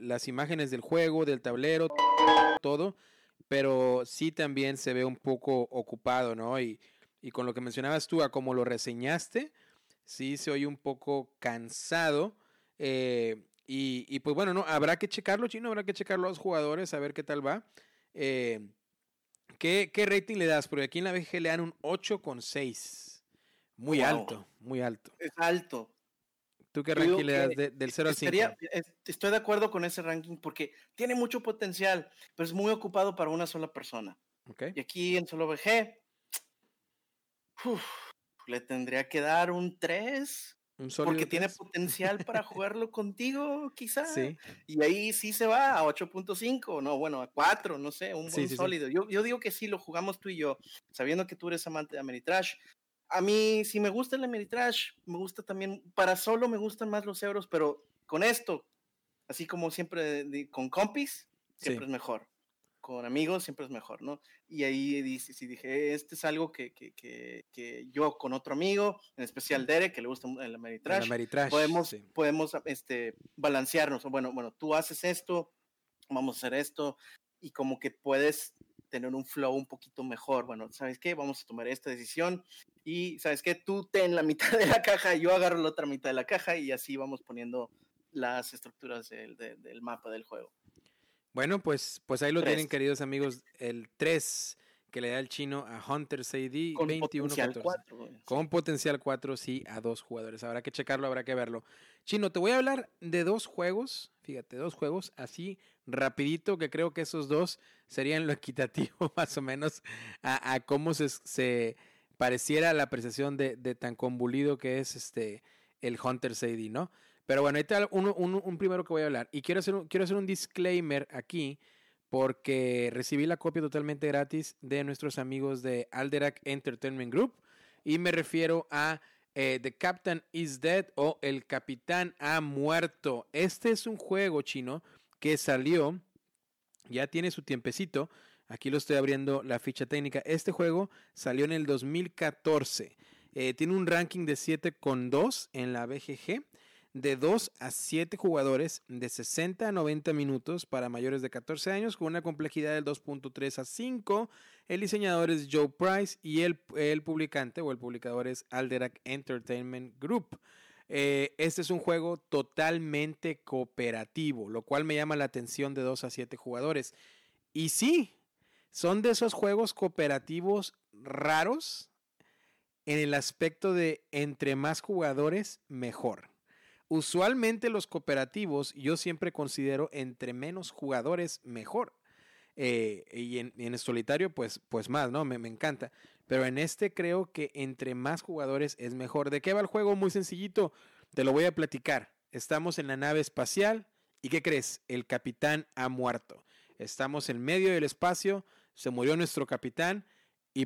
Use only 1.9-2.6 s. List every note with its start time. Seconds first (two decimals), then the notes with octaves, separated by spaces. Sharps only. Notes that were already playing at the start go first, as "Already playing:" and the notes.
Already playing: D3 D4
1.98 B5
2.18 D#3 B3 D#4 B5
2.27 G#5
2.37 G5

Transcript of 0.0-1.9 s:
las imágenes del juego, del tablero,